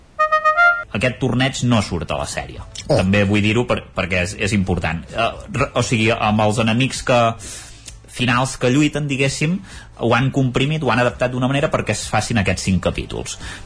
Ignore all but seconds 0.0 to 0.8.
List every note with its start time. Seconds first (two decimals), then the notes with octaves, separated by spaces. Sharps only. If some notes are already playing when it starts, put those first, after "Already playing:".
0.20 D#5
0.32 D#5
0.45 D#5
0.57 F5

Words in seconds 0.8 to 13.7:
Aquest torneig no surt a la sèrie. Oh. També vull dir-ho per, perquè és, és important. Uh, o sigui, amb els enemics que finals que lluiten, diguéssim, ho han comprimit, ho han adaptat d'una manera perquè es facin aquests cinc capítols